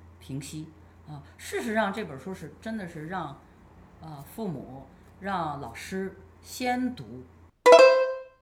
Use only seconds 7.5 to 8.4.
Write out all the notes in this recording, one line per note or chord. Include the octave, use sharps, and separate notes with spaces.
B4
E5
C5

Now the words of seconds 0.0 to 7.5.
评析啊。事实上，这本书是真的是让，呃，父母让老师先读，